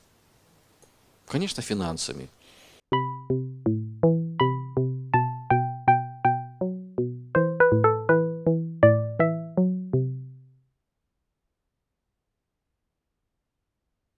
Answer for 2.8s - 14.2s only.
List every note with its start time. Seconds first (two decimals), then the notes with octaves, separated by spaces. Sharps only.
2.92 C3 B5
3.30 C3
3.66 A2
4.03 E3
4.40 C3 B5
4.77 C3
5.14 B2 A5
5.50 B2 G5
5.88 B2 G5
6.25 B2 G5
6.61 F#3
6.98 B2
7.35 E3 C5
7.60 B4
7.72 A2
7.84 A4
8.09 E3 B4
8.47 E3
8.83 A2 D5
9.20 E3 E5
9.58 F#3
9.93 C3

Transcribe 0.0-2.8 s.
Конечно, финансами.